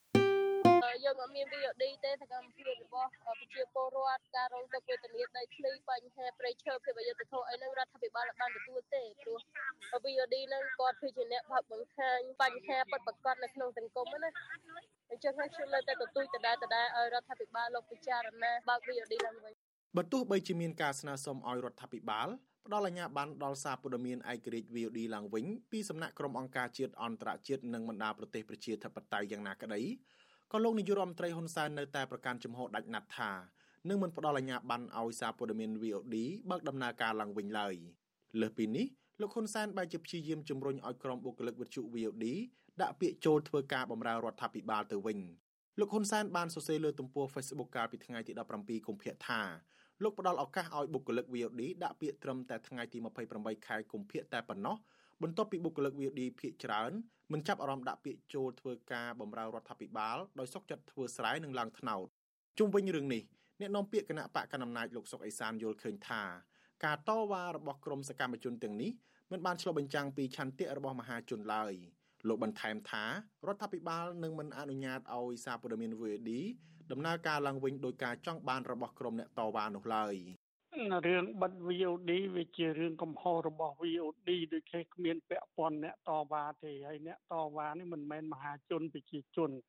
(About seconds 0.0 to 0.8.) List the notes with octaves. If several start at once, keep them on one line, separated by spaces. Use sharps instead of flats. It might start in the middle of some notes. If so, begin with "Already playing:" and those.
G4
F4